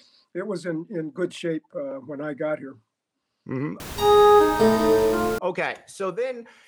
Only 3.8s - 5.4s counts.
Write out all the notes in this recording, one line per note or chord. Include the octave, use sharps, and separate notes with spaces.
G#4 A#5
D#4
A2
F4